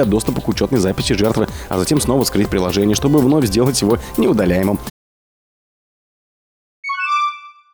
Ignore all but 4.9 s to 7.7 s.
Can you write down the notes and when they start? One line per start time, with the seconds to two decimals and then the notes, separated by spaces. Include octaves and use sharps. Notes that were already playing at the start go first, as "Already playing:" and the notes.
6.84 C#7
6.89 C#6
6.94 F#6
6.99 E7
7.05 D6